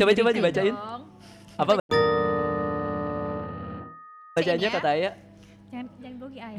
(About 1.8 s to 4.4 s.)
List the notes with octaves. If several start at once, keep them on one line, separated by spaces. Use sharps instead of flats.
E2 G2 A#2 D3 A#4 D#6 A6 A#6